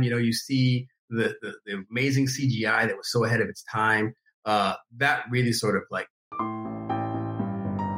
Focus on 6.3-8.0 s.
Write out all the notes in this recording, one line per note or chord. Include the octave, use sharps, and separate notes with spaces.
D6
A2 C6
A1
A1 G5
A1
G2
G1
A#5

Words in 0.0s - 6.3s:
You know, you see the the, the amazing CGI that was so ahead of its time. Uh, that really sort of like